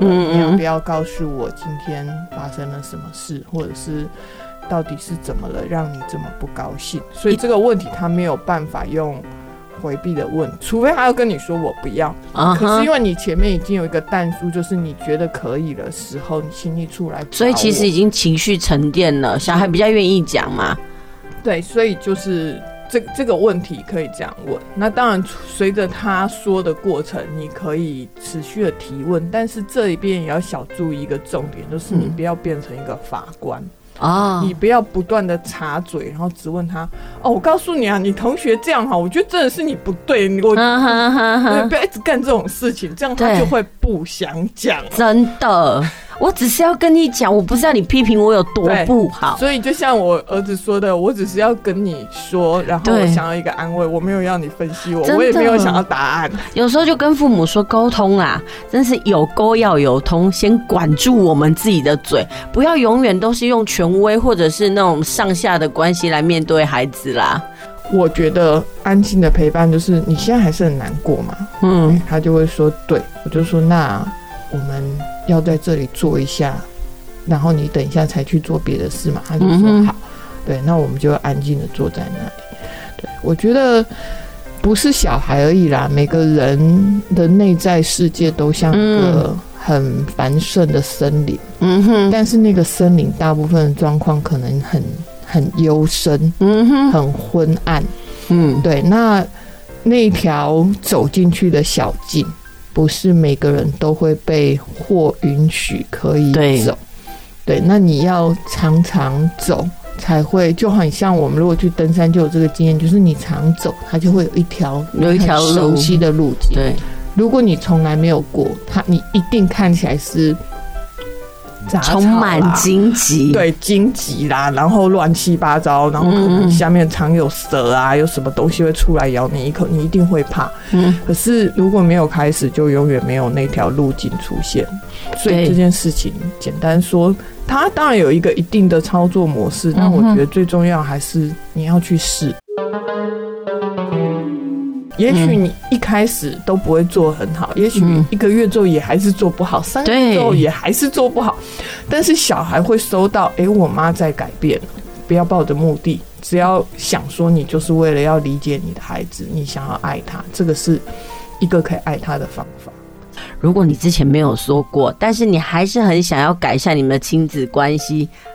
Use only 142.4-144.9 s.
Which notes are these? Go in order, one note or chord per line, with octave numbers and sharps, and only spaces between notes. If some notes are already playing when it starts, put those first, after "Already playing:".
G#4
G3 A4
G#3
A#4
G#3
A4
G3 G#4
G3
F#3
F#4
E3 G4
D#4
D4
C#4
C4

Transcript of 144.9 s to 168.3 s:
也许你一开始都不会做很好，也许一个月之后也还是做不好，三个月之后也还是做不好。但是小孩会收到，哎，我妈在改变。不要抱着目的，只要想说你就是为了要理解你的孩子，你想要爱他，这个是一个可以爱他的方法。如果你之前没有说过，但是你还是很想要改善你们的亲子关系。